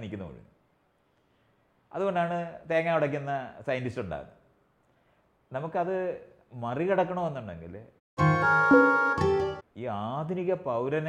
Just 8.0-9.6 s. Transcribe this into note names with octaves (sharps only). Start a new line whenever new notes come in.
G#2 D#3 F4 C5 C#6
G#4 A#4 C#5
C#4 B4
G4 A4 C#6 A6
D5